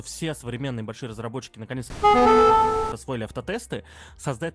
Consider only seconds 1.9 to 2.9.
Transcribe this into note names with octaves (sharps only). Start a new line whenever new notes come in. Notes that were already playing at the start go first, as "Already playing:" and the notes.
G#4
B3
A4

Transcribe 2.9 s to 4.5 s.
освоили автотесты, создать